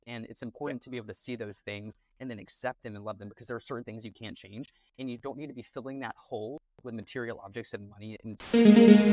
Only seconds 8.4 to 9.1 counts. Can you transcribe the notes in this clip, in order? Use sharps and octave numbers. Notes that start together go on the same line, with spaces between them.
A#3
G#3
A#3
G#3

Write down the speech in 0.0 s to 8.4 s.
And it's important to be able to see those things and then accept them and love them because there are certain things you can't change. And you don't need to be filling that hole with material objects and money and